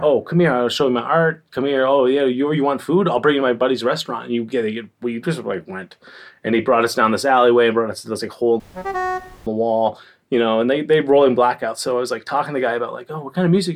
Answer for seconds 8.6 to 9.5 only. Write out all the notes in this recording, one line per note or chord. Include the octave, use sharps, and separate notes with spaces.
F#3
G4
F#4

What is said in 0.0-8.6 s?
oh, come here, I'll show you my art. Come here. Oh, yeah, you you want food? I'll bring you to my buddy's restaurant. And you get it. We just like went, and he brought us down this alleyway and brought us to this like hole in